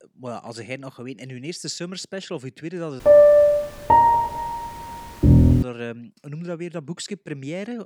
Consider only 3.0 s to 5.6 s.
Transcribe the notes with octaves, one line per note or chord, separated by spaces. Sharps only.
D5
A#5
E1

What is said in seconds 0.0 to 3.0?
well, als het nog geweten, in uw eerste summer special of uw tweede, dat is